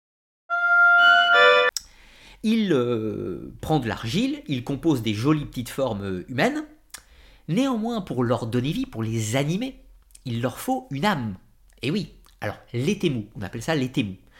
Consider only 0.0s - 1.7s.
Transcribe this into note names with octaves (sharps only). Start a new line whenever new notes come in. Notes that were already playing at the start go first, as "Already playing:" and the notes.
F5
F#6
B4 D5 A6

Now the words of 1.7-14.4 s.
Il euh, prend de l'argile, il compose des jolies petites formes humaines. Néanmoins, pour leur donner vie, pour les animer, il leur faut une âme. Et oui, alors l'étémou, on appelle ça l'étémou,